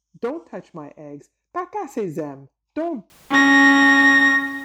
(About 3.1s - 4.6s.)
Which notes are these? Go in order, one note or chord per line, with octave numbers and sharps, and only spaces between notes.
C#4 A#6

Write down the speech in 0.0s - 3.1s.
Don't touch my eggs. Pas Don't